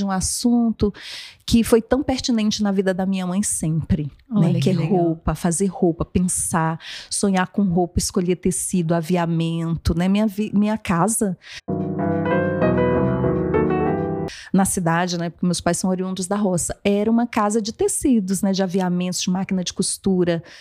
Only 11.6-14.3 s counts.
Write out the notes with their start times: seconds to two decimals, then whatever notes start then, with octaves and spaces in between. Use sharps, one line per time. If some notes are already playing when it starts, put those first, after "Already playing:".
11.68 G2 D#3 F#3
11.99 G2 E3
12.25 B4
12.30 G2 D#3 F#3 C5
12.61 E2 B2 F#3 D#5
12.77 B4
12.93 C2 C3 F#3
13.23 E2 D#3 F#3
13.54 D#2 D#3 F#3 A4
13.70 F#4
13.80 A4
13.85 G2 E3 G4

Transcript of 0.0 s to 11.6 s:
um assunto que foi tão pertinente na vida da minha mãe sempre, Olha, né? Que, que é roupa, fazer roupa, pensar, sonhar com roupa, escolher tecido, aviamento, né? Minha, minha casa